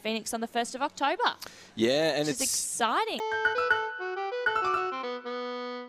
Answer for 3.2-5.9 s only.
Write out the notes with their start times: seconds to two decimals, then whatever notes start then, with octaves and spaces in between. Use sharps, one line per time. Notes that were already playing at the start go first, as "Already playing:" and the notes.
Already playing: A4
3.32 G6
3.45 F#6
3.55 B4 E6
3.70 A4 F#6
4.00 F#4
4.16 G4
4.31 B4
4.46 A4 F#6
4.55 E6
4.61 F#4 D6
4.74 F#4 E6
4.92 C4
5.03 B3
5.26 B3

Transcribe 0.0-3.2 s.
Phoenix on the 1st of October. Yeah, and it's exciting.